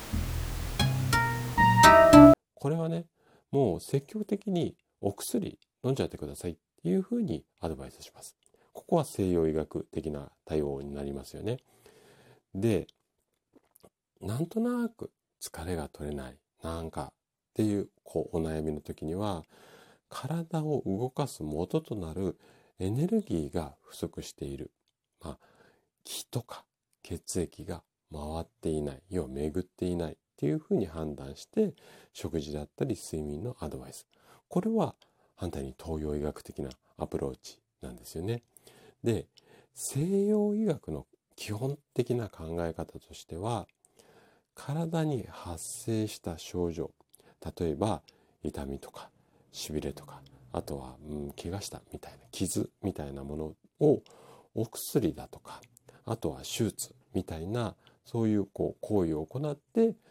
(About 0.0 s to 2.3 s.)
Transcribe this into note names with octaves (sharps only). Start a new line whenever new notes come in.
E1 D#2
G2 C3 G#5
E2 B2 A#4
A#2 F#3 A#5
E2 F3 D#4 E4 G4
C2 D4 E4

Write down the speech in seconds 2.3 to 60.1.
これはね、もう積極的にお薬飲んじゃってくださいっていうふうにアドバイスします。ここは西洋医学的な対応になりますよね。で、なんとなく疲れが取れない、なんかっていう、こう、お悩みの時には、体を動かす元となるエネルギーが不足している。まあ、気とか血液が回っていない、要は巡っていないっていうふうに判断して、食事だったり睡眠のアドバイス。これは反対に東洋医学的なアプローチなんですよね。で、西洋医学の基本的な考え方としては、体に発生した症状、例えば痛みとか痺れとか、あとは、うん、怪我したみたいな傷みたいなものをお薬だとか、あとは手術みたいなそういうこう行為を行って